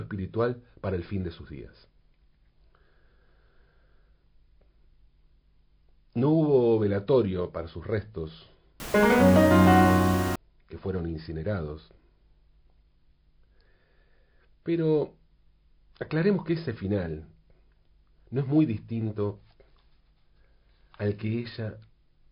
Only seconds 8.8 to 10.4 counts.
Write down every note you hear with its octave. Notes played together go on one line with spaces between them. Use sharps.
G#3
A#3
B3
F#2 C#4
D#4
F#2 F4
F#4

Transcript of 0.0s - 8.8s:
espiritual para el fin de sus días. No hubo velatorio para sus restos,